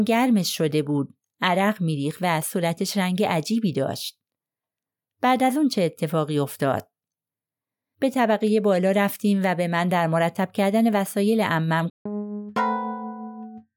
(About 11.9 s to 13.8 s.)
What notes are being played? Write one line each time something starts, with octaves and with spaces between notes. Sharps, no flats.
G#3
A3 C4 A#4 B4 F#5